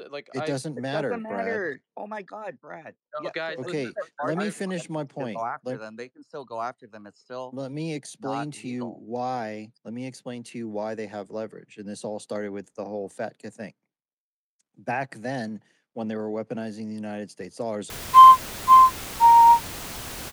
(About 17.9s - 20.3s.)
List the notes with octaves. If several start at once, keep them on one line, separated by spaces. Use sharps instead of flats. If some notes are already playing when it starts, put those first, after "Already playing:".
C6
C6
A#5